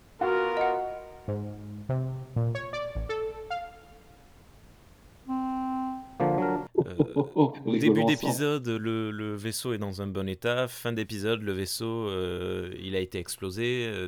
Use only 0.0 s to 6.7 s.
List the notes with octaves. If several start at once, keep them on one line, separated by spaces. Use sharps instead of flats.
B3 F4 F#4 A#4
D#5 F#5
G#2
C3
A#2
C#5
D5
A1
A4
F5
C4
D3 F3 A#3
F#3 D4 A#4